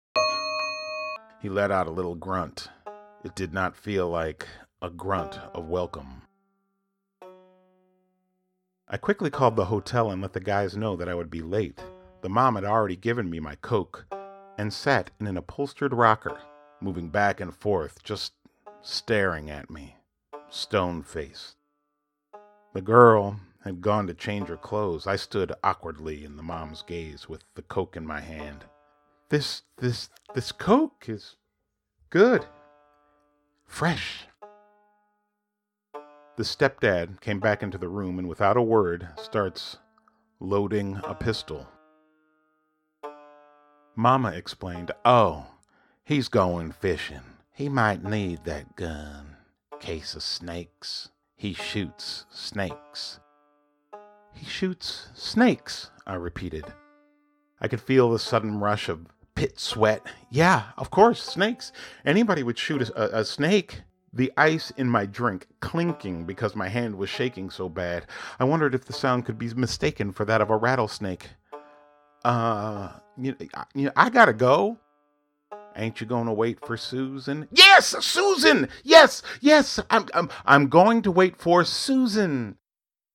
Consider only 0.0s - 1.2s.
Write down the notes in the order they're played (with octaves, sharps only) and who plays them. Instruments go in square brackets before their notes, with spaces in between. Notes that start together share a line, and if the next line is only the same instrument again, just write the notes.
[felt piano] D#5 [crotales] C#6
[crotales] C#6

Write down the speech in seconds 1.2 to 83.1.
He let out a little grunt. It did not feel like a grunt of welcome. I quickly called the hotel and let the guys know that I would be late. The mom had already given me my Coke and sat in an upholstered rocker, moving back and forth, just staring at me, stone faced. The girl had gone to change her clothes. I stood awkwardly in the mom's gaze with the Coke in my hand. This, this, this Coke is good. Fresh. The stepdad came back into the room and without a word starts loading a pistol. Mama explained, Oh, he's going fishing. He might need that gun. Case of snakes. He shoots snakes. He shoots snakes, I repeated. I could feel the sudden rush of pit sweat. Yeah, of course, snakes. Anybody would shoot a, a, snake. The ice in my drink clinking because my hand was shaking so bad. I wondered if the sound could be mistaken for that of a rattlesnake. Uh, you, you know, I gotta go. Ain't you going to wait for Susan? Yes, Susan! Yes, yes, I'm, I'm, I'm going to wait for Susan.